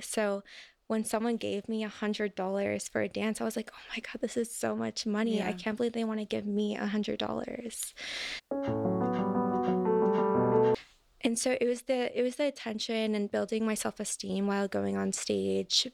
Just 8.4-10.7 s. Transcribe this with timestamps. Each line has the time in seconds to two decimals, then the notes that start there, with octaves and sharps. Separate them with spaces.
8.51 C#4
8.67 A2
8.85 F#3
9.01 B3
9.19 G3
9.35 B3
9.52 F#4
9.67 F#3
9.85 A3
10.02 G3
10.18 G3
10.35 B2
10.52 A3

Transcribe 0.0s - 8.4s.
So when someone gave me a hundred dollars for a dance, I was like, "Oh my god, this is so much money! I can't believe they want to give me a hundred dollars."